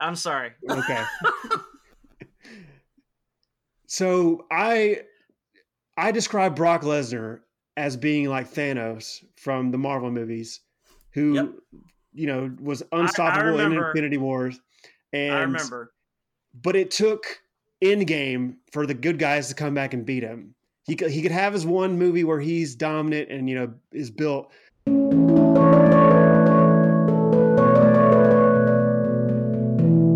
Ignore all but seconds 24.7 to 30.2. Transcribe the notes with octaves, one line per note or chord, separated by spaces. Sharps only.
A3 C#4
E3 C#4
E4
A3 D4
C#5
E3
D5
A3
C#5
E3 B4
A3
C#5
E3
A3 C#5
B2 A4
A3 B4
B2 C#5
D5
A3
C#5
B2
B4
B4
A3 C#5
B2
D5
A3
B2
A3
B2
E3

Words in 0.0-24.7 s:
I'm sorry. Okay. so I I describe Brock Lesnar as being like Thanos from the Marvel movies, who yep. you know was unstoppable in Infinity Wars. And I remember but it took Endgame for the good guys to come back and beat him. He could, he could have his one movie where he's dominant and you know is built,